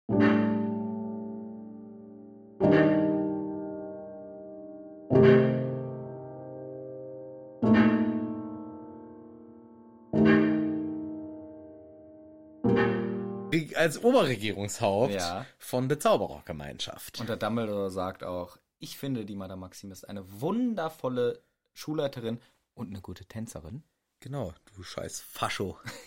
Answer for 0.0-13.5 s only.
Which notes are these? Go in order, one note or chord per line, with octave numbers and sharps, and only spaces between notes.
A2 G3 D4
D#3 G3 D4 G4
C3 D#3 A3 D#4 G4
A#2 A3 D#4
D#3 A3 D#4 G4
A#2 G3 A#3